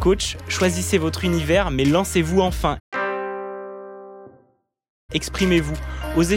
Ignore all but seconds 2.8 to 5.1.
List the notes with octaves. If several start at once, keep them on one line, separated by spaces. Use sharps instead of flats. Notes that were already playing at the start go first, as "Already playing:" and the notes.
G3 C4 G4